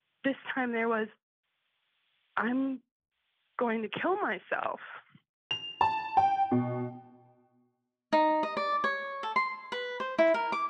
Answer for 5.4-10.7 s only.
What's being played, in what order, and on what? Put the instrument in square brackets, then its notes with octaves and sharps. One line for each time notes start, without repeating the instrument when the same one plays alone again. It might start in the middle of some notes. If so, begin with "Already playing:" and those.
[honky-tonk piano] F7
A5
G5
B2
[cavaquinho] D#4
D#5
D5
C#5
A4
C6
B4
C5
E4
A#4
D6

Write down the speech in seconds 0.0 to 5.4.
this time there was I'm going to kill myself.